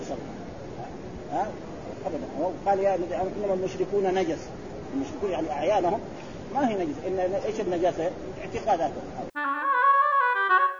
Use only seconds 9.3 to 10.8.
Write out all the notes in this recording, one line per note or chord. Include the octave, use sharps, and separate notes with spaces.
D4
C#4
D4
C#5
B4
C#5
C#5
D5
C#5
B4
G4
F#4
C#5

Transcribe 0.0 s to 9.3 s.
وصلى ها ابدا. قال يا إنما المشركون نجس. المشركون يعني أعيانهم. ما هي نجس ان إيش النجاسة؟ اعتقاداتهم.